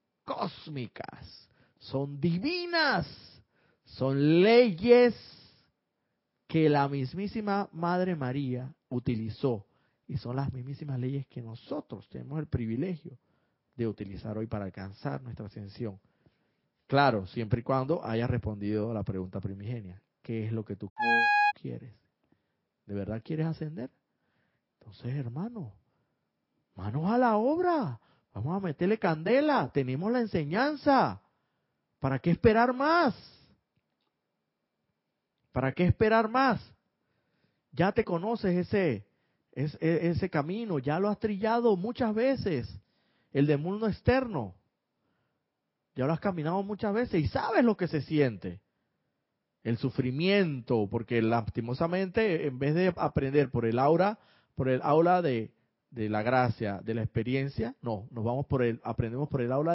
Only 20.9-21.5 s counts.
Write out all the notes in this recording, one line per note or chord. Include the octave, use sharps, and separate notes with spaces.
A#2 A#3 G#5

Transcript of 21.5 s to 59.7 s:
quieres? ¿De verdad quieres ascender? Entonces, hermano, manos a la obra, vamos a meterle candela, tenemos la enseñanza, ¿Para qué esperar más? ¿Para qué esperar más? Ya te conoces ese, ese, ese camino, ya lo has trillado muchas veces, el de mundo externo. Ya lo has caminado muchas veces y sabes lo que se siente. El sufrimiento, porque lastimosamente en vez de aprender por el aura, por el aula de, de la gracia, de la experiencia, no, nos vamos por el, aprendemos por el aula